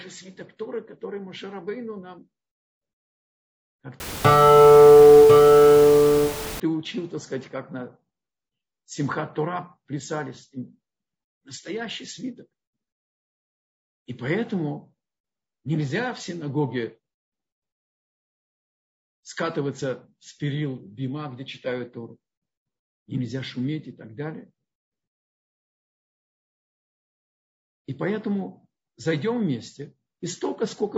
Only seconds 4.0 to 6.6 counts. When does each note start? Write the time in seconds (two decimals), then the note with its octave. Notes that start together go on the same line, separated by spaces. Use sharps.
4.25 D3
5.29 D3